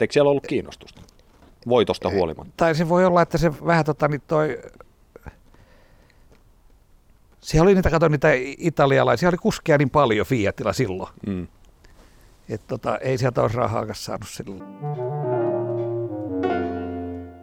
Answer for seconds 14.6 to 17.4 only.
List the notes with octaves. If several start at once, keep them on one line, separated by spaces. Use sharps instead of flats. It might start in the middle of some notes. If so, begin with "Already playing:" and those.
Already playing: D4
D3
B2
D3
B2 D#4
F4
A#2 D#4
A#2
A#2
G#2
F#2
F#4
F2 F4